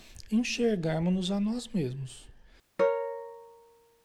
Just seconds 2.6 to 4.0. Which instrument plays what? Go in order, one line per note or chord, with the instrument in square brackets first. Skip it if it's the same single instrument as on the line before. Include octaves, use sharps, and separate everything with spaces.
[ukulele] A#4 C#5